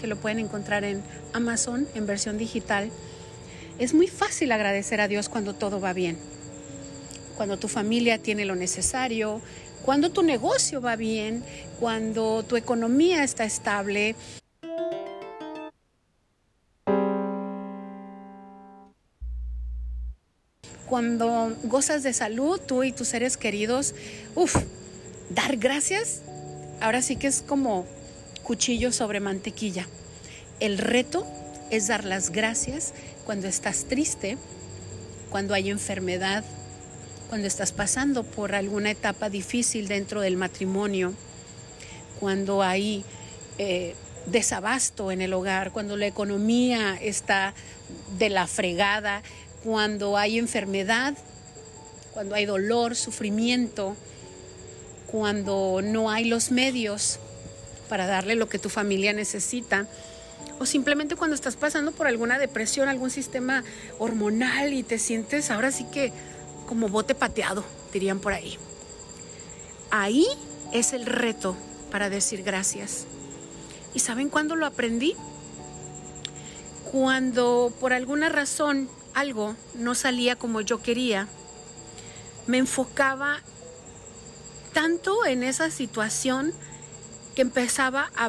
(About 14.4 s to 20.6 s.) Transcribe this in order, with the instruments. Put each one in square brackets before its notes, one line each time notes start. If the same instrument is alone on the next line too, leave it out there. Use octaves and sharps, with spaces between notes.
[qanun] E4
F4
G3
C6
A4
D#4
A5
[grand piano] G3 C4 G#4
[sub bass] A#1